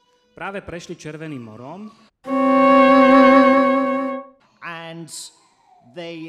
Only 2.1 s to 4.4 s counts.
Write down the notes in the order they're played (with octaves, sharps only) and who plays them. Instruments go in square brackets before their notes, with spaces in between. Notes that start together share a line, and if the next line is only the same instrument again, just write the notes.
[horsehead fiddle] C4 C#5